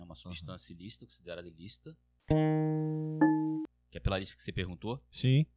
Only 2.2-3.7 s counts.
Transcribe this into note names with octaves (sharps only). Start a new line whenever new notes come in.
D#3
D#4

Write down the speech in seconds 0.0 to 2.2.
uma substância uhum. ilícita, considerada ilícita,